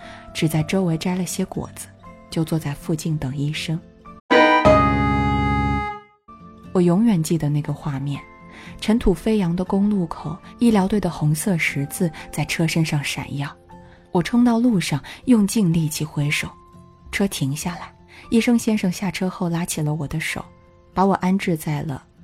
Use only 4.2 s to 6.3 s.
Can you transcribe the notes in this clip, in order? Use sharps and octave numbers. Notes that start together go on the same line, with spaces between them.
B3 D#4 B4 G5 B5
C#2 G2 B2 G#4 D#5